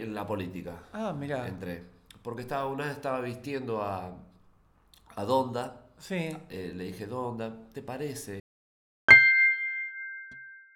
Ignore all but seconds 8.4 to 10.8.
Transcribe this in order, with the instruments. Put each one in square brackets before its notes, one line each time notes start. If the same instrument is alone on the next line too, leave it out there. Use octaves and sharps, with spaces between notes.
[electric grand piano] G6 C7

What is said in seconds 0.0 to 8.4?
en la política. ah, mirá. Entré. Porque estaba, una vez estaba vistiendo a, a Donda. Sí. eh, le dije, Donda, ¿te parece